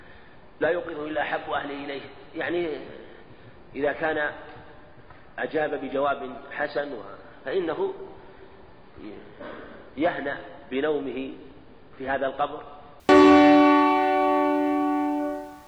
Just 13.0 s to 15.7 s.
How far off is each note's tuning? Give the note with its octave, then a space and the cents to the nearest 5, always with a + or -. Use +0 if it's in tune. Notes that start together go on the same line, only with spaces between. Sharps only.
D4 +0 F#4 +30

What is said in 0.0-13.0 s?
لا يوقظه إلا أحب أهله إليه. يعني إذا كان أجاب بجواب حسن فإنه يهنأ بنومه في هذا القبر.